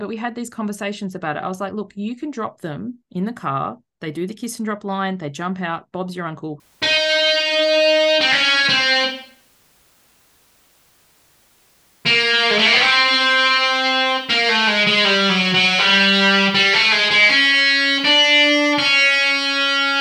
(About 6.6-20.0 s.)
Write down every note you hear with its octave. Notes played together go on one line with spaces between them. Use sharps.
D#4
C4
C#4
C4
A#3
G#3
A3
A#3
B3
C4
A#3
A3
G#3
G#3
G3
F#3
F#3
G3
G3
A3
G#3
G#3
C#4
D4
C#4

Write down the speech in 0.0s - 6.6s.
But we had these conversations about it. I was like, look, you can drop them in the car. They do the kiss and drop line. They jump out. Bob's your uncle.